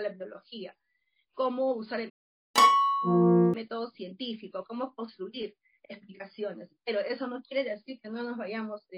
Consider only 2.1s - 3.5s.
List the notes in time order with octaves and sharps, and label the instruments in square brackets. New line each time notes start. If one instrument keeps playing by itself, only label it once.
[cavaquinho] B5 C#6
[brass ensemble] F3 A#3